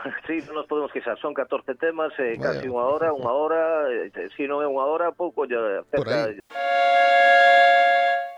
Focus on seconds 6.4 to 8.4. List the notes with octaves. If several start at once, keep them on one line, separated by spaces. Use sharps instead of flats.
C#5 F5